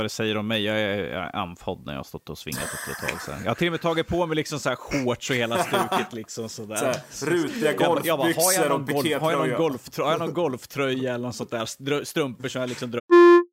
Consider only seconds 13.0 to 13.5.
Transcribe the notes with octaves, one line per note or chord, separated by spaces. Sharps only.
F4